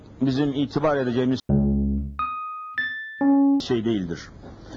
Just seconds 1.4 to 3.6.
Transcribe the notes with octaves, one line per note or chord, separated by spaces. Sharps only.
C#2
D#6
A6
C#4